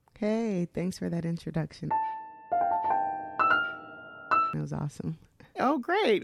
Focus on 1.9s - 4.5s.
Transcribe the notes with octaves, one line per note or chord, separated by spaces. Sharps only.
A5
F5
G5
A5
A5
G5
E6
F6
E6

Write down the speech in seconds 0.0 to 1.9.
Hey, thanks for that introduction.